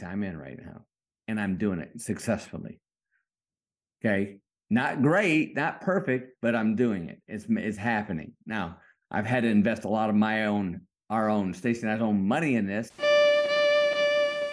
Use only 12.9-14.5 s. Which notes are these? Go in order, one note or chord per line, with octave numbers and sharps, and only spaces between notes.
D5
D5
D5